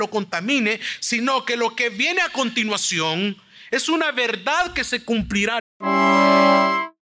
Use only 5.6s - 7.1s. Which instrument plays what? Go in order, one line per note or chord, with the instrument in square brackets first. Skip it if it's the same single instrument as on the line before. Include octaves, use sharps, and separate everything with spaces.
[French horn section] G3 C#4 [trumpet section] E4 E5 C6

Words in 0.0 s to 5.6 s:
lo contamine, sino que lo que viene a continuación es una verdad que se cumplirá.